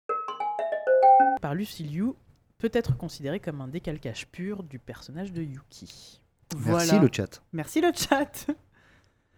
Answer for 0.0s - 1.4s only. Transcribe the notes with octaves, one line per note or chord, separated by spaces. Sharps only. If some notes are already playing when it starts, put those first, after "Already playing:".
A#4
C6
G#5
E5
D#5
C5
G5
C#4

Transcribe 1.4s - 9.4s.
par Lucy Liu peut être considéré comme un décalcage pur du personnage de Yuki. Merci Voilà. le chat. Merci le chat.